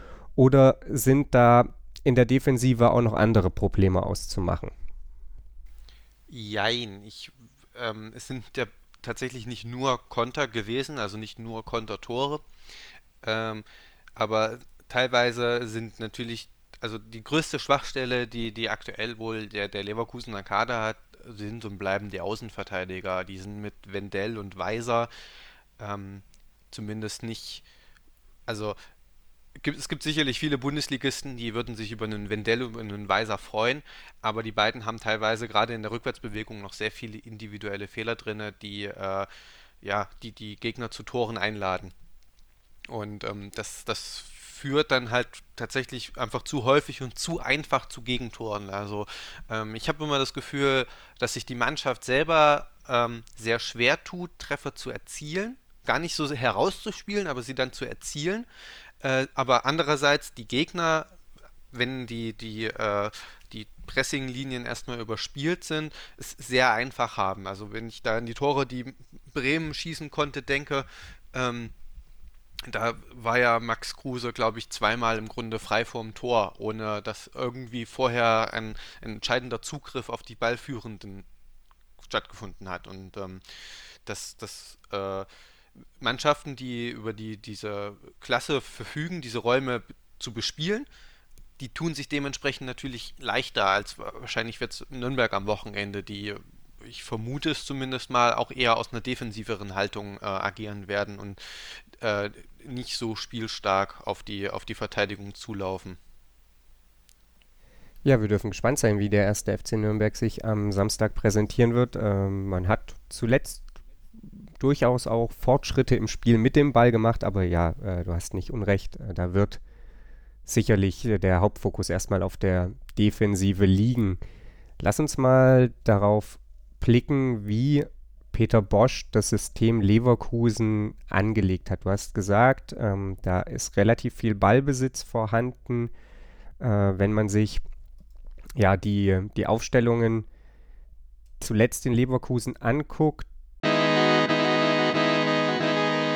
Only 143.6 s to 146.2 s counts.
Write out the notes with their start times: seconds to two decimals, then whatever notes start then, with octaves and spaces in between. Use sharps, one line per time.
143.63 D#3 G#3 B3 D#4 E4
143.96 F#4
144.29 D#3 G#3 B3 D#4 E4
144.39 E4
144.45 F#4
144.62 E4
144.78 F#4
144.94 D#3 G#3 B3 D#4 E4
145.27 D#4
145.48 F#4
145.60 D#3 G#3 B3 D#4 E4
145.77 G#4
145.92 A#4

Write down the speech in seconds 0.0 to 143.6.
Oder sind da in der Defensive auch noch andere Probleme auszumachen? Jein, ich, ähm, es sind ja tatsächlich nicht nur Konter gewesen, also nicht nur Kontertore, ähm, aber teilweise sind natürlich, also die größte Schwachstelle, die, die aktuell wohl der, der Leverkusener Kader hat, sind und bleiben die Außenverteidiger. Die sind mit Wendell und Weiser ähm, zumindest nicht, also gibt, es gibt sicherlich viele Bundesligisten, die würden sich über einen Wendell und einen Weiser freuen, aber die beiden haben teilweise gerade in der Rückwärtsbewegung noch sehr viele individuelle Fehler drin, die, äh, ja, die die Gegner zu Toren einladen. Und ähm, das, das führt dann halt tatsächlich einfach zu häufig und zu einfach zu Gegentoren. Also ähm, ich habe immer das Gefühl, dass sich die Mannschaft selber ähm, sehr schwer tut, Treffer zu erzielen. Gar nicht so herauszuspielen, aber sie dann zu erzielen. Äh, aber andererseits die Gegner, wenn die, die, äh, die Pressing-Linien erstmal überspielt sind, es sehr einfach haben. Also wenn ich da an die Tore, die Bremen schießen konnte, denke, ähm, da war ja Max Kruse, glaube ich, zweimal im Grunde frei vorm Tor, ohne dass irgendwie vorher ein, ein entscheidender Zugriff auf die Ballführenden stattgefunden hat. Und ähm, das, das äh, Mannschaften, die über die, diese Klasse verfügen, diese Räume zu bespielen, die tun sich dementsprechend natürlich leichter als wahrscheinlich wird Nürnberg am Wochenende, die ich vermute es zumindest mal auch eher aus einer defensiveren Haltung äh, agieren werden und äh, nicht so spielstark auf die, auf die Verteidigung zulaufen. Ja, wir dürfen gespannt sein, wie der erste FC Nürnberg sich am Samstag präsentieren wird. Ähm, man hat zuletzt durchaus auch Fortschritte im Spiel mit dem Ball gemacht, aber ja, äh, du hast nicht unrecht. Äh, da wird sicherlich der Hauptfokus erstmal auf der Defensive liegen. Lass uns mal darauf blicken, wie Peter Bosch das System Leverkusen angelegt hat. Du hast gesagt, ähm, da ist relativ viel Ballbesitz vorhanden. Äh, wenn man sich ja die, die Aufstellungen zuletzt in Leverkusen anguckt,